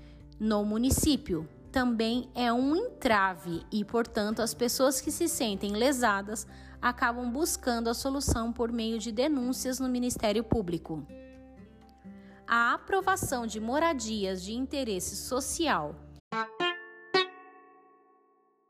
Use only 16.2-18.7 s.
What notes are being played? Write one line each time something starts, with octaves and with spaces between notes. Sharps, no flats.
A3
F4
F#4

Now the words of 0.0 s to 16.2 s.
No município, também é um entrave e, portanto, as pessoas que se sentem lesadas acabam buscando a solução por meio de denúncias no Ministério Público. A aprovação de moradias de interesse social